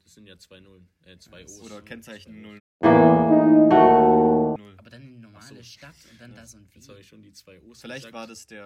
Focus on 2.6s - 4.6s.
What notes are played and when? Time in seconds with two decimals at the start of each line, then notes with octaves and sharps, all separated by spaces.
2.83 E2 A2 E3 A#3
3.29 D#4
3.71 D#2 A3 F#4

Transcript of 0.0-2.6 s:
Das sind ja zwei Nullen, äh, zwei O's. Oder Kennzeichen Zwei O's.